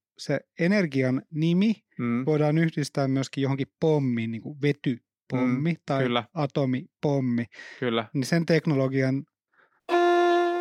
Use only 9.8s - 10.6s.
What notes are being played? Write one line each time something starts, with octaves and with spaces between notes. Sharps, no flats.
F4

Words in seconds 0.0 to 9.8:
se energian nimi Mm. voidaan yhdistää myöskin johonkin pommiin, niin kuin vetypommi mm, tai kyllä. atomipommi, Kyllä. niin sen teknologian